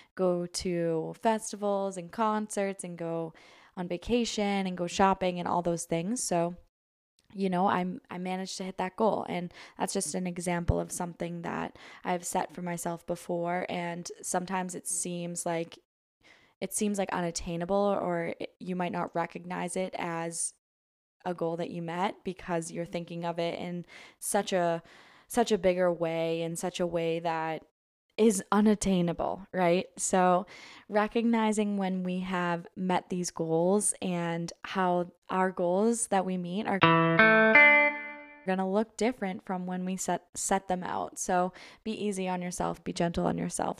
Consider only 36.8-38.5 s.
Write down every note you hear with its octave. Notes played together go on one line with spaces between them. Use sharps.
E3
A3
D4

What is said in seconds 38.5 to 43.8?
going to look different from when we set set them out. So, be easy on yourself, be gentle on yourself.